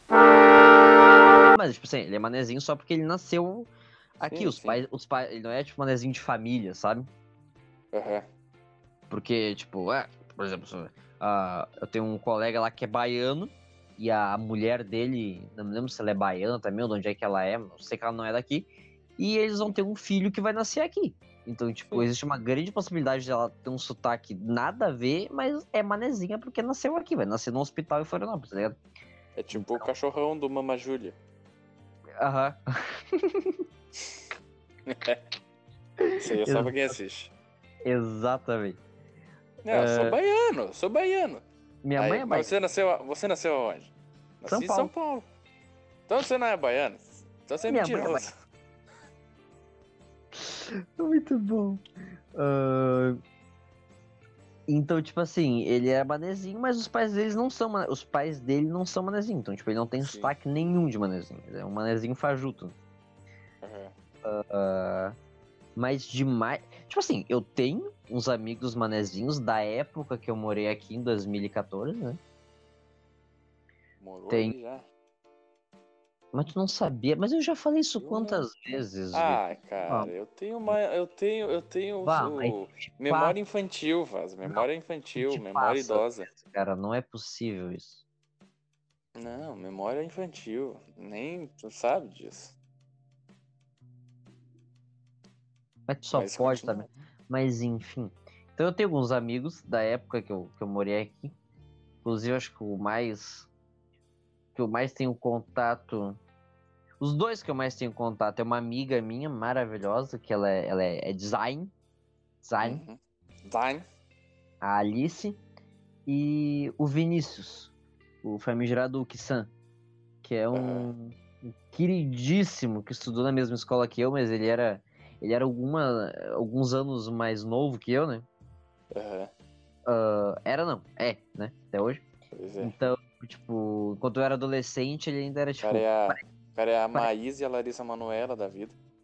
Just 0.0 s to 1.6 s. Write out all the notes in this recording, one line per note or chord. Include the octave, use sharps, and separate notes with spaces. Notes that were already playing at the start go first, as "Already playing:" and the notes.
A3 D4 G4 A#4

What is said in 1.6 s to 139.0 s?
Mas, tipo assim, ele é manezinho só porque ele nasceu aqui. Sim, os sim. pais. Os pais. Ele não é, tipo, manezinho de família, sabe? Aham. Porque, tipo, é, por exemplo, ah, eu tenho um colega lá que é baiano. E a mulher dele, não me lembro se ela é baiana também, ou de onde é que ela é, não sei que ela não é daqui. E eles vão ter um filho que vai nascer aqui. Então, tipo, Sim. existe uma grande possibilidade de ela ter um sotaque nada a ver, mas é manezinha porque nasceu aqui, vai nascer no hospital em Florianópolis, tá ligado? É tipo o cachorrão do Mama Júlia. Aham. Isso aí é só pra quem assiste. Exatamente. Não, eu sou É. baiano, sou baiano. Minha Aí, mãe é baiana. Você nasceu, você nasceu aonde? Nasci São em São Paulo. Então você não é baiano. Então você é Minha é mentiroso. Muito bom. Ah, Então, tipo assim, ele é manezinho, mas os pais deles não são. Os pais dele não são manezinho. Então, tipo, ele não tem Sim. sotaque nenhum de manezinho. Ele é um manezinho fajuto. Aham. Ah, mas demais. Tipo assim, eu tenho uns amigos manezinhos da época que eu morei aqui em 2014, né? Morou Tem. já. Mas tu não sabia. Mas eu já falei isso Eu quantas vezes? Ah, cara, eu tenho uma. Eu tenho. Eu tenho Vá, o- memória infantil, Vaz. Memória infantil, te memória passa. idosa. Cara, não é possível isso. Não, memória infantil. Nem tu sabe disso. Mas tu só Mas pode continua. também. Mas enfim. Então eu tenho alguns amigos da época que eu, que eu morei aqui. Inclusive, acho que o mais. Que eu mais tenho contato. Os dois que eu mais tenho contato é uma amiga minha maravilhosa, que ela é, ela é, é design. Design. Uhum. Design. A Alice. E o Vinícius. O famigerado Kisan. Que é um, um queridíssimo que estudou na mesma escola que eu, mas ele era. Ele era alguma, alguns anos mais novo que eu, né? Aham. Ah, era não, é, né? Até hoje. É. Então, tipo, enquanto eu era adolescente, ele ainda era tipo cara é cara é a pare- Maís e a Larissa Manoela da vida.